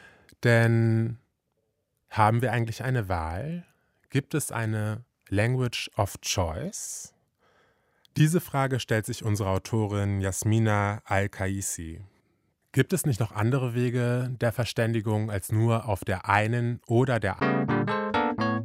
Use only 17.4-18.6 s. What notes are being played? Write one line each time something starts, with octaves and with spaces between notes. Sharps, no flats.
C#3 G3 A3 B3
A#2 D3 G3
G#3 A4 C5
A#3 B3 D4 A4 A#4
A2 B3 C#5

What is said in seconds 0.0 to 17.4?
Denn haben wir eigentlich eine Wahl? Gibt es eine Language of Choice? Diese Frage stellt sich unsere Autorin Jasmina Al-Kaisi. Gibt es nicht noch andere Wege der Verständigung, als nur auf der einen oder der